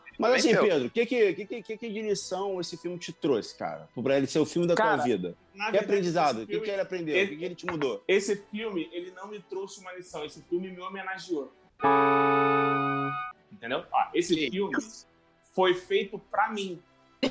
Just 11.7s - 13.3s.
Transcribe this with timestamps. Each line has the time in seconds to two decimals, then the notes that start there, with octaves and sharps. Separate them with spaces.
11.84 C#3 A4 F#5 G#5 B5 D6 D#6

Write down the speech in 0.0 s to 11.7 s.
Mas assim, Venceu. Pedro, o que que, que, que, que, que de lição esse filme te trouxe, cara? Pra ele ser o filme da Cara, tua vida. Que aprendizado? O que, ele aprendeu? O que, que ele te mudou? Esse filme, ele não me trouxe uma lição. Esse filme me homenageou.